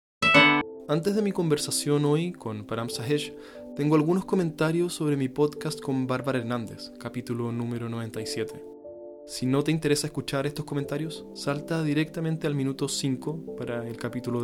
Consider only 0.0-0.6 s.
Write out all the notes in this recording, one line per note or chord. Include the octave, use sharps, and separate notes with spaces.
E5
D3 B3 D4 F#5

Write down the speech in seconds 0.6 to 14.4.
Antes de mi conversación hoy con Param Sahesh, tengo algunos comentarios sobre mi podcast con Bárbara Hernández, capítulo número 97. Si no te interesa escuchar estos comentarios, salta directamente al minuto 5 para el capítulo